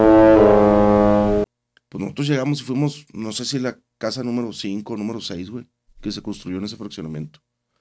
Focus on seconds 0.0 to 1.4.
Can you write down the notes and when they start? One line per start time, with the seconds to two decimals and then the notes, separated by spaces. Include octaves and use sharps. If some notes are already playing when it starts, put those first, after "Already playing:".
Already playing: A2
0.36 G#2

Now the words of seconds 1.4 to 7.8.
pues nosotros llegamos y fuimos, no sé si la casa número 5 o número 6, güey, que se construyó en ese fraccionamiento.